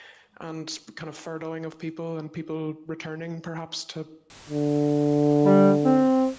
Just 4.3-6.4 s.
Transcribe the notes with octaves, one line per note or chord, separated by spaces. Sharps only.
D3
G3
C4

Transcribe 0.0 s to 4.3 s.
and kind of furloughing of people and people returning perhaps to